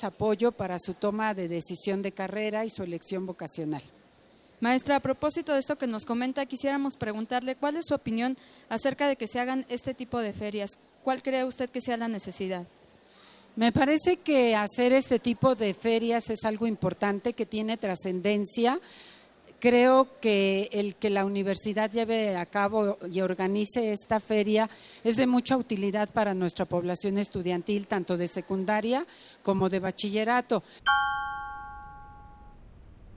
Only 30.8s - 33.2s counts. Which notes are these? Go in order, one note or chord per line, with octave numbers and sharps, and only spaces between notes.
G#5 C#6 F6 G6 G7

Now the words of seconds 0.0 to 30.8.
apoyo para su toma de decisión de carrera y su elección vocacional. Maestra, a propósito de esto que nos comenta, quisiéramos preguntarle cuál es su opinión acerca de que se hagan este tipo de ferias. ¿Cuál cree usted que sea la necesidad? Me parece que hacer este tipo de ferias es algo importante que tiene trascendencia. Creo que el que la universidad lleve a cabo y organice esta feria es de mucha utilidad para nuestra población estudiantil, tanto de secundaria como de bachillerato,